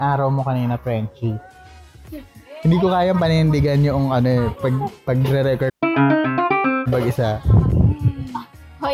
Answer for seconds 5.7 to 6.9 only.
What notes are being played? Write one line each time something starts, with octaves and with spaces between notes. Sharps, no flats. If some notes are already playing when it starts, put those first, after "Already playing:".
E4
C#3
D#4
C3
F4
G4
C4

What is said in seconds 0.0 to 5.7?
araw mo kanina, Frenchie? Hindi ko kayang panindigan yung ano eh, pag, pag-record